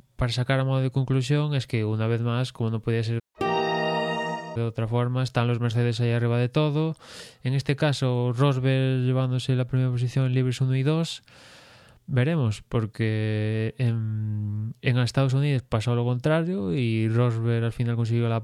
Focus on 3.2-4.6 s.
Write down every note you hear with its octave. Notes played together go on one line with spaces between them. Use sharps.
E3 A#3 G4 D#5 A#5